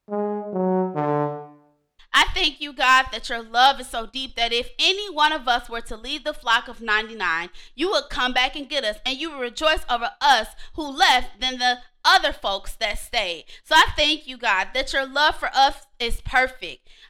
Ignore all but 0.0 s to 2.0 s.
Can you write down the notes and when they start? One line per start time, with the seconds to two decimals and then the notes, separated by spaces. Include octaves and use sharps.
0.10 G#3
0.53 F#3
0.95 D3